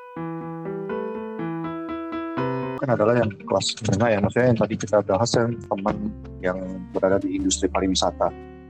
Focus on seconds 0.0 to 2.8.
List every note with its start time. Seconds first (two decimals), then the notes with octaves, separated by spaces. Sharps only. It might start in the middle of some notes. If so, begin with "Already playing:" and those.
Already playing: B4
0.16 E3
0.41 E3
0.65 G3
0.89 A3 B4
1.15 A3
1.39 E3
1.64 E4
1.89 E4
2.12 E4
2.37 C3 B4
2.63 C3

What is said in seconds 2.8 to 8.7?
kan adalah yang kelas menengah ya maksudnya yang tadi kita bahas yang teman yang berada di industri pariwisata